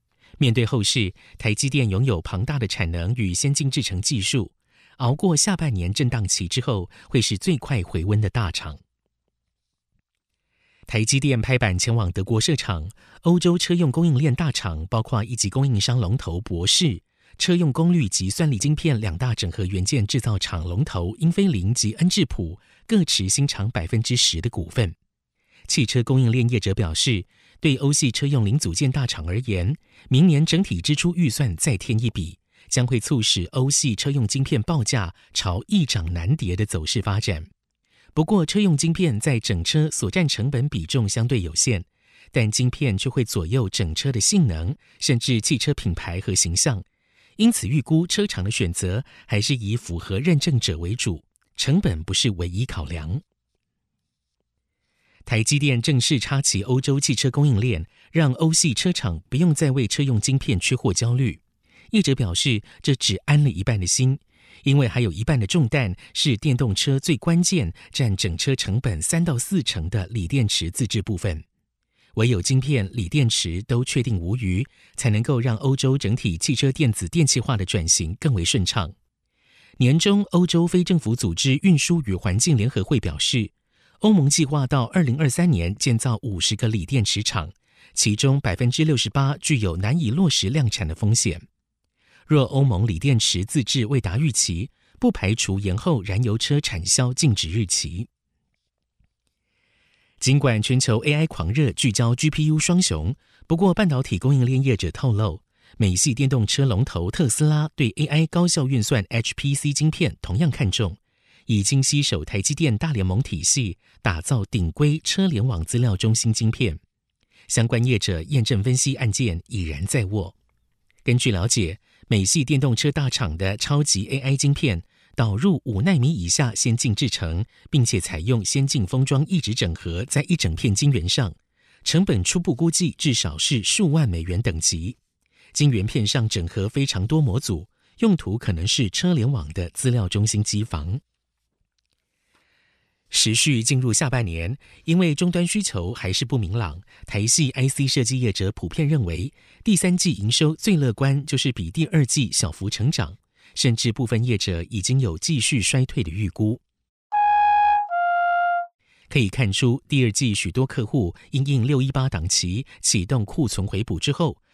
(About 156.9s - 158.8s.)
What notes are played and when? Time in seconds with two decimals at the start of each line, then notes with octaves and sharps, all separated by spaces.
157.13 G#5
157.91 F5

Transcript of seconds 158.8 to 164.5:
可以看出，第二季许多客户因应六一八档期启动库存回补之后，